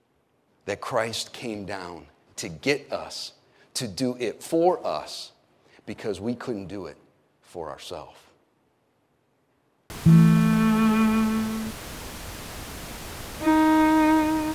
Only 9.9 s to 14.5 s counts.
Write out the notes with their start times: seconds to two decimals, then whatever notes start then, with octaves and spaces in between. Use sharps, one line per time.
10.06 E3 A3
13.41 D#4